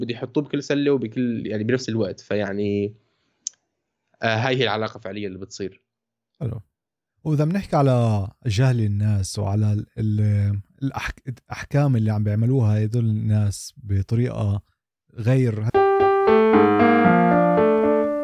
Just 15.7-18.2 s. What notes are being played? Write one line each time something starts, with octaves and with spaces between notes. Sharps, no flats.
G4
G4
A3
G#2
A#3
F3
D4
A3
D4